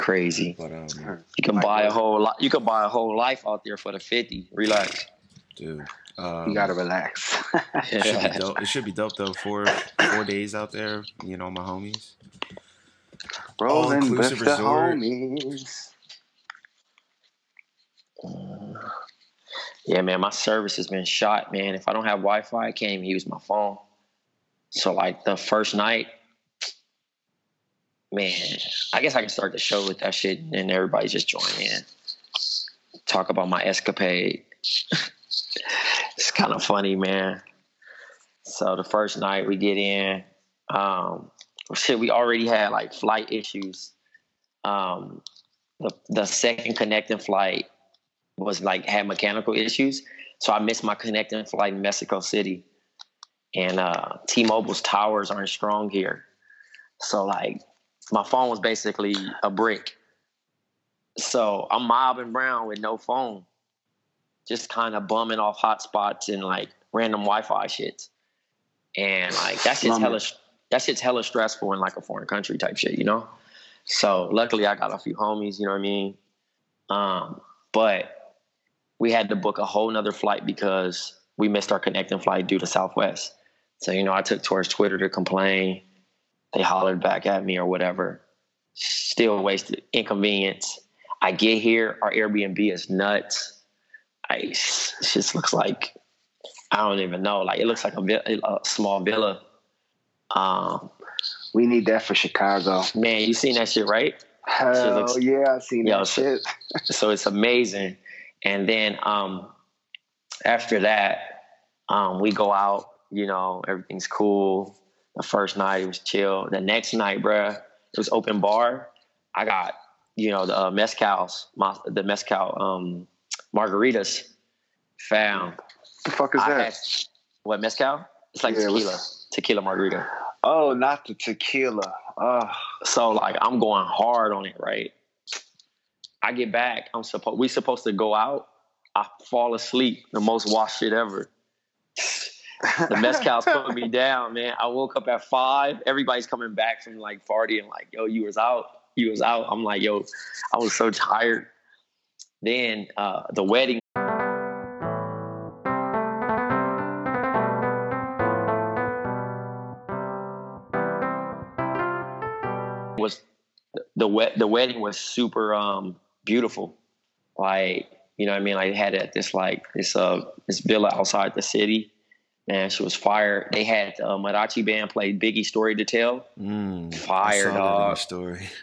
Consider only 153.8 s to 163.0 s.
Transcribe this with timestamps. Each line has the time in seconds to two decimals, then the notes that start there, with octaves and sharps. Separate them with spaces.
153.96 C3 G3 B3
154.08 A3
154.19 B3
154.80 A2 E3 G3
155.65 C3 G3 C4
155.94 A3
156.22 B3
156.29 A3
156.37 B3
156.50 C3 G3 C4
156.78 D4
157.06 C4
157.14 B3
157.23 C4
157.34 B2 G3 A3
157.62 B3
157.91 C4
158.19 A2 F3 B3
158.48 A3
158.77 B3
159.05 B2 G3
159.89 C3 G3
160.74 C3 E3 G3 B3
161.02 C4
161.58 C3 G3 E4
161.75 G4
161.79 F4
162.22 A4
162.43 B2 G3 G4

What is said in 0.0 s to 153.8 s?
crazy. But um, You can buy a whole lot. You can buy a whole life out there for the fifty. Relax. dude, um, You gotta relax. it should be dope. It should be dope though. Four four days out there, you know, my homies. Rolling with All-inclusive the resort. Homies. Yeah, man, my service has been shot, man. If I don't have Wi Fi, I can't even use my phone. So, like, the first night, man, I guess I can start the show with that shit and everybody just join in. Talk about my escapade. it's kind of funny, man. So, the first night we get in, um, shit, we already had like flight issues. Um, the, the second connecting flight, was like had mechanical issues. So I missed my connecting flight in Mexico City. And uh T-Mobile's towers aren't strong here. So like my phone was basically a brick. So I'm mobbing around with no phone. Just kind of bumming off hotspots and like random Wi-Fi shit. And like that shit's hella that shit's hella stressful in like a foreign country type shit, you know? So luckily I got a few homies, you know what I mean? Um, but we had to book a whole nother flight because we missed our connecting flight due to Southwest. So, you know, I took towards Twitter to complain. They hollered back at me or whatever. Still wasted inconvenience. I get here, our Airbnb is nuts. I, it just looks like, I don't even know. Like, it looks like a, a small villa. Um, We need that for Chicago. man, you seen that shit, right? Hell looks- yeah, I seen Yo, that so- shit. so it's amazing. And then um, after that, um, we go out. You know, everything's cool. The first night it was chill. The next night, bruh, it was open bar. I got you know the uh, mezcals, my, the mezcal um, margaritas. Found. The fuck is I that? had- what mezcal? It's like Yeah, tequila, tequila margarita. Oh, not the tequila. Oh, So like I'm going hard on it, right? I get back. I'm supposed we supposed to go out. I fall asleep. The most washed shit ever. The mezcal's put me down, man. I woke up at five. Everybody's coming back from like partying, and like, yo, you was out. You was out. I'm like, yo, I was so tired. Then uh, the wedding